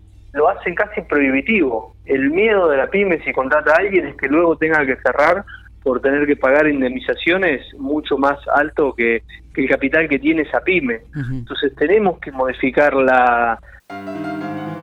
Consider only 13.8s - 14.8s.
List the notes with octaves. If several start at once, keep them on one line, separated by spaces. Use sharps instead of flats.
G2 F5
E5
D#3
F5
G#2 F5
F#5
E3